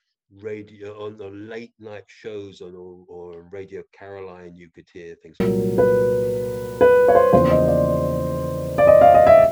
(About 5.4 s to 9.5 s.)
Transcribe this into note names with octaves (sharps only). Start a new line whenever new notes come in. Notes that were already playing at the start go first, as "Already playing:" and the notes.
Already playing: C2 A#2 F#3 A#4
B4
B4
C#5
C5
E2 C#3 F3 A#3 C5
D#5
D5
D5
D#5
F5
D#5
E5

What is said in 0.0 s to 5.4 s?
radio on the late night shows on or, or radio caroline you could hear things